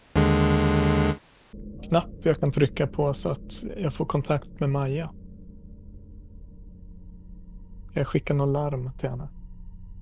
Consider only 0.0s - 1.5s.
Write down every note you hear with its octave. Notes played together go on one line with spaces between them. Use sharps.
D#2 D3 G#3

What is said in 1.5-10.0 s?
knapp jag kan trycka på så att jag får kontakt med Maja? Jag skicka någon larm till henne?